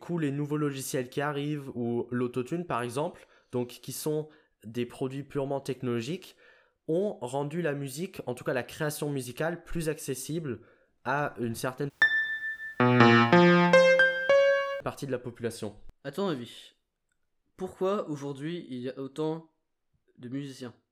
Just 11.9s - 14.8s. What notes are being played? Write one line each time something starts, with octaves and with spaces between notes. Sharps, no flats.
A6
B2
A#2
F3
C5
G6
C#5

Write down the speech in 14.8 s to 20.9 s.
partie de la population? À ton avis, pourquoi aujourd'hui il y a autant de musiciens?